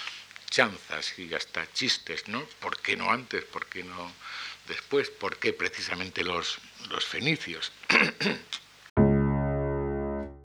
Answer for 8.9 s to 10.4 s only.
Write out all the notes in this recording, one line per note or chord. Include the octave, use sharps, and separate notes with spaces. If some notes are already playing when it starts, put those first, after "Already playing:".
C#2